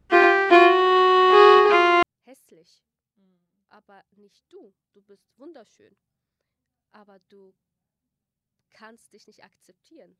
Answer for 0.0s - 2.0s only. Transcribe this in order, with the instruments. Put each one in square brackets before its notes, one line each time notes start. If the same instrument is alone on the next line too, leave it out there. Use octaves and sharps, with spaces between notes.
[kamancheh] F4 [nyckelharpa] G4
[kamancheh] F4 [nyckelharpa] F#4
[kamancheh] G#4
[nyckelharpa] F4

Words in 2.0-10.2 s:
hässlich. Aber nicht du. Du bist wunderschön. Aber du kannst dich nicht akzeptieren.